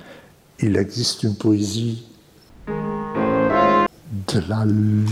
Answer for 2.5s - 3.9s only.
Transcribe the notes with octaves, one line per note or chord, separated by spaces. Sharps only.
D#3 G#3
A1 A2 C5
G#2 D#4 F4 C#5 E5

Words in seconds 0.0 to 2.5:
Il existe une poésie